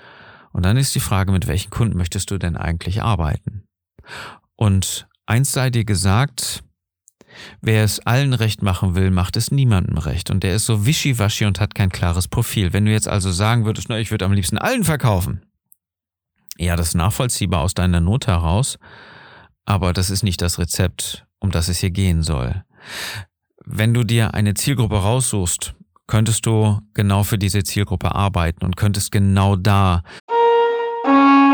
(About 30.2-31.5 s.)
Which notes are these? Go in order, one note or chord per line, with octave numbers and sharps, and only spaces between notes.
A#4
C#4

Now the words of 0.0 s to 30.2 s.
Und dann ist die Frage, mit welchen Kunden möchtest du denn eigentlich arbeiten? Und eins sei dir gesagt, Wer es allen recht machen will, macht es niemandem recht. Und der ist so wischiwaschi und hat kein klares Profil. Wenn du jetzt also sagen würdest, na, ich würde am liebsten allen verkaufen. Ja, das ist nachvollziehbar aus deiner Not heraus. Aber das ist nicht das Rezept, um das es hier gehen soll. Wenn du dir eine Zielgruppe raussuchst, könntest du genau für diese Zielgruppe arbeiten und könntest genau da